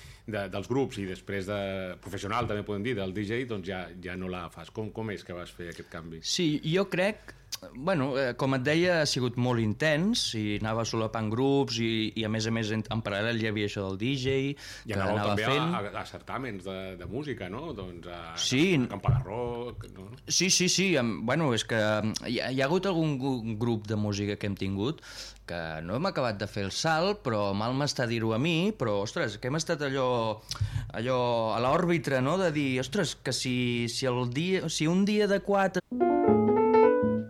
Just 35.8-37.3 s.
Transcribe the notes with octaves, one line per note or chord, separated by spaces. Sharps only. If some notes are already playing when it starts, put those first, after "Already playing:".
B3
F4
D4
A4
A2 G#4
B3 G#4
A4
B3
A4
D4 B4
A2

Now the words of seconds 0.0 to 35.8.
de, dels grups i després de professional també podem dir, del DJ, doncs ja, ja no la fas. Com, com és que vas fer aquest canvi? Sí, jo crec bueno, eh, com et deia, ha sigut molt intens i anava solapant grups i, i a més a més en, en paral·lel hi havia això del DJ I que anava també fent. A, a, certàmens de, de música, no? Doncs a, sí. a Campa de Rock... No? Sí, sí, sí. Bueno, és que hi ha, hi ha hagut algun grup de música que hem tingut que no hem acabat de fer el salt, però mal m'està dir-ho a mi, però, ostres, que hem estat allò, allò a l'òrbitra, no?, de dir, ostres, que si, si, el dia, si un dia adequat